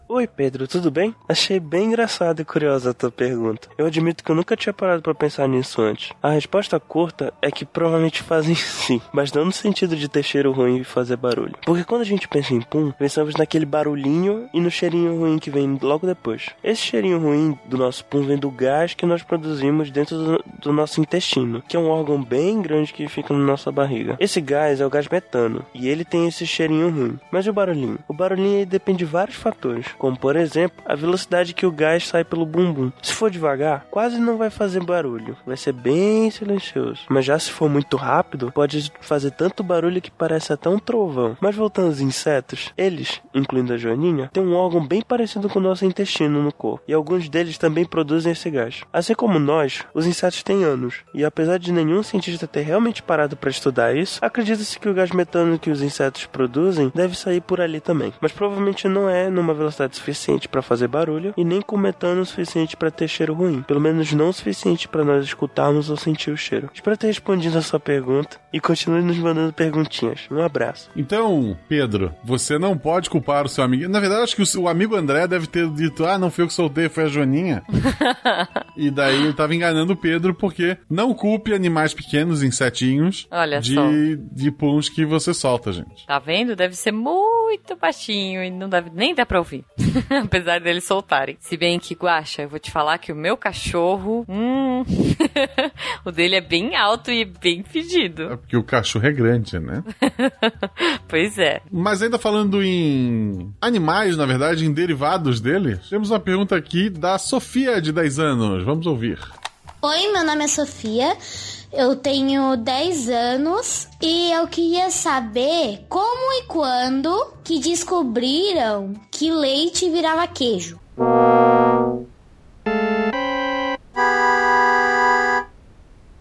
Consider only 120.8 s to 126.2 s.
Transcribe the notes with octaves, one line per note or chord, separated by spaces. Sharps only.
B2 A#3
G#3 A3 A4 F5 A5
C#4 C5 G5 B5
B3 G4 G#4 B5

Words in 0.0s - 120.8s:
Oi, Pedro, tudo bem? Achei bem engraçada e curiosa a tua pergunta. Eu admito que eu nunca tinha parado pra pensar nisso antes. A resposta curta é que provavelmente fazem sim, mas não no sentido de ter cheiro ruim e fazer barulho. Porque quando a gente pensa em pum, pensamos naquele barulhinho e no cheirinho ruim que vem logo depois. Esse cheirinho ruim do nosso pum vem do gás que nós produzimos dentro do, do nosso intestino, que é um órgão bem grande que fica na nossa barriga. Esse gás é o gás metano, e ele tem esse cheirinho ruim. Mas e o barulhinho? O barulhinho depende de vários fatores, como por exemplo, a velocidade que o gás sai pelo bumbum. Se for devagar, quase não vai fazer barulho, vai ser bem silencioso. Mas já se for muito rápido, pode fazer tanto barulho que parece até um trovão. Mas voltando aos insetos, eles, incluindo a joaninha, têm um órgão bem parecido com o nosso intestino no corpo, e alguns deles também produzem esse gás. Assim como nós, os insetos têm anos, e apesar de nenhum cientista ter realmente parado para estudar isso, acredita-se que o gás metano que os insetos produzem deve sair por ali também. Mas provavelmente não é numa velocidade suficiente para fazer barulho e nem com metano suficiente para ter cheiro ruim. Pelo menos não o suficiente para nós escutarmos ou sentir o cheiro. Espero ter respondido a sua pergunta e continue nos mandando perguntinhas. Um abraço. Então, Pedro, você não pode culpar o seu amigo. Na verdade, acho que o amigo André deve ter dito: ah, não fui eu que soltei, foi a Joaninha. e daí ele tava enganando o Pedro porque não culpe animais pequenos, insetinhos, Olha de, só. de puns que você solta, gente. Tá vendo? Deve ser muito baixinho e não deve nem dar pra ouvir. Apesar deles soltarem. Se bem que, Guaxa, eu vou te falar que o meu cachorro. Hum. o dele é bem alto e bem fedido. É porque o cachorro é grande, né? Pois é. Mas ainda falando em animais, na verdade, em derivados dele, temos uma pergunta aqui da Sofia, de 10 anos. Vamos ouvir. Oi, meu nome é Sofia. Eu tenho 10 anos e eu queria saber como e quando que descobriram que leite virava queijo.